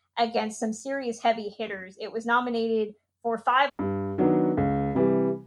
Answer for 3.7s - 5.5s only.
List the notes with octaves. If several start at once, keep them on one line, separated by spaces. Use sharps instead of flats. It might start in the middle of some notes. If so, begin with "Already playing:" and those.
G2
D#3 F#3 B3 D4
C#2
C3 E3 G3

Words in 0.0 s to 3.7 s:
against some serious heavy hitters. It was nominated for five